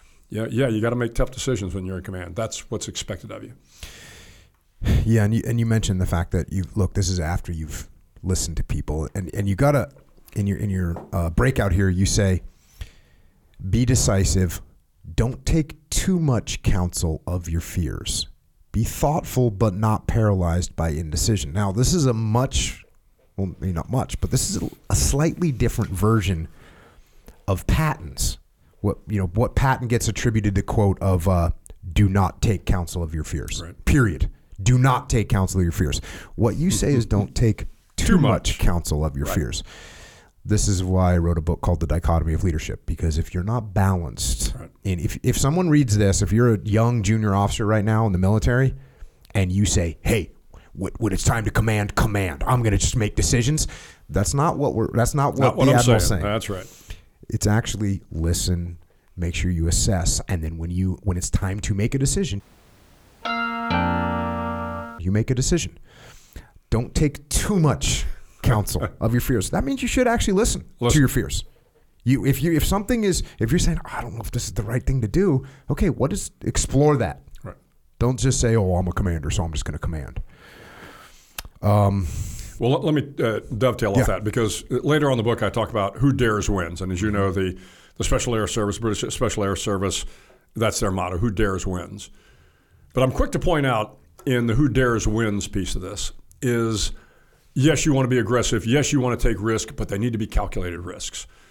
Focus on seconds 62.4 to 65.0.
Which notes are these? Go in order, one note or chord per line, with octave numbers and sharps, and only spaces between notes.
A#3 F5 E6 F6
F2 D4 G5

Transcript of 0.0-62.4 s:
yeah, yeah, you got to make tough decisions when you're in command. That's what's expected of you. Yeah, and you and you mentioned the fact that you look. This is after you've listened to people, and and you gotta in your in your uh, breakout here. You say, be decisive. Don't take too much counsel of your fears be thoughtful, but not paralyzed by indecision. Now, this is a much, well, maybe not much, but this is a slightly different version of Patton's. What you know, what Patton gets attributed the quote of uh, "Do not take counsel of your fears." Right. Period. Do not take counsel of your fears. What you say is don't take too, too much. much. counsel of your right. fears. This is why I wrote a book called The Dichotomy of Leadership because if you're not balanced, right. and if, if someone reads this, if you're a young junior officer right now in the military and you say, hey, when it's time to command, command, I'm going to just make decisions. That's not what we're, that's not what, not what the I'm admiral's saying. saying. That's right. It's actually listen Make sure you assess, and then when you when it's time to make a decision,